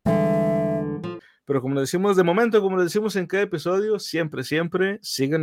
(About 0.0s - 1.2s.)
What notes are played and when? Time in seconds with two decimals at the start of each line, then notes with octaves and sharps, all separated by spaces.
0.06 E2 D3 E3 G3 G#3 E5
1.04 F3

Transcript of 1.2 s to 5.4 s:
Pero como lo decimos de momento, como lo decimos en cada episodio, siempre, siempre sigan